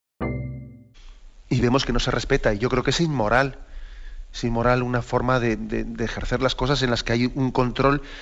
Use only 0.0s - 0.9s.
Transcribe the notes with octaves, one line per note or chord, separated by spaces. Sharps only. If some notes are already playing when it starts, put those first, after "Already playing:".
C2 A2 C3 B3 D5 C7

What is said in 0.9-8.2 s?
y vemos que no se respeta. Y yo creo que es inmoral. Es inmoral una forma de, ejercer las cosas en las que hay un control